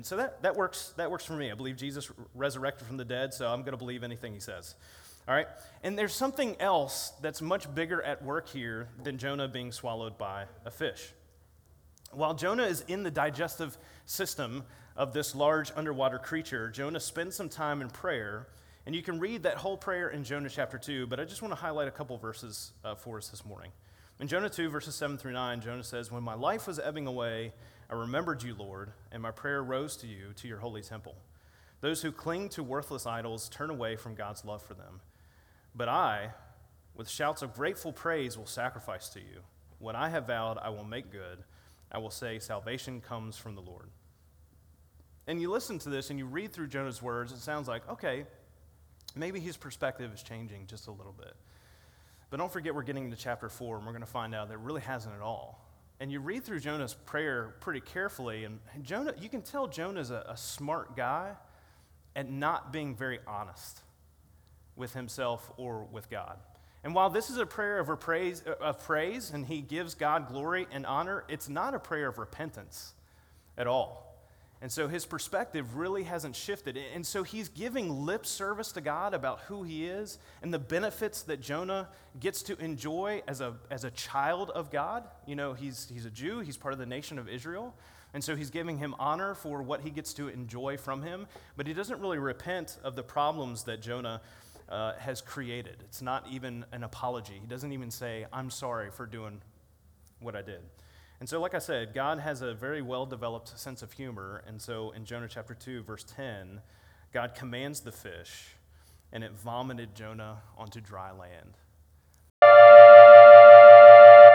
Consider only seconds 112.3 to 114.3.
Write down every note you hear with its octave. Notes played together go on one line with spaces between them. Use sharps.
D5 F5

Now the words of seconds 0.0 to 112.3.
And so that, that, works, that works for me. I believe Jesus resurrected from the dead, so I'm going to believe anything he says. All right? And there's something else that's much bigger at work here than Jonah being swallowed by a fish. While Jonah is in the digestive system of this large underwater creature, Jonah spends some time in prayer. And you can read that whole prayer in Jonah chapter 2, but I just want to highlight a couple verses uh, for us this morning. In Jonah 2, verses 7 through 9, Jonah says, When my life was ebbing away, I remembered you, Lord, and my prayer rose to you, to your holy temple. Those who cling to worthless idols turn away from God's love for them. But I, with shouts of grateful praise, will sacrifice to you. What I have vowed, I will make good. I will say, Salvation comes from the Lord. And you listen to this and you read through Jonah's words, it sounds like, okay, maybe his perspective is changing just a little bit. But don't forget, we're getting into chapter 4, and we're going to find out that it really hasn't at all. And you read through Jonah's prayer pretty carefully, and Jonah, you can tell Jonah's a, a smart guy at not being very honest with himself or with God. And while this is a prayer of praise, of praise, and he gives God glory and honor, it's not a prayer of repentance at all. And so his perspective really hasn't shifted. And so he's giving lip service to God about who he is and the benefits that Jonah gets to enjoy as a, as a child of God. You know, he's, he's a Jew, he's part of the nation of Israel. And so he's giving him honor for what he gets to enjoy from him. But he doesn't really repent of the problems that Jonah uh, has created. It's not even an apology. He doesn't even say, I'm sorry for doing what I did. And so, like I said, God has a very well developed sense of humor. And so, in Jonah chapter 2, verse 10, God commands the fish, and it vomited Jonah onto dry land.